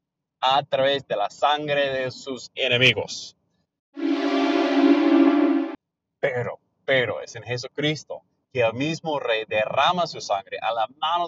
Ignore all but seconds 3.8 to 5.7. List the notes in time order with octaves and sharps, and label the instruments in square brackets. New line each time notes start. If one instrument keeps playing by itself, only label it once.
[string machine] C#4 D4 E4 F4 G4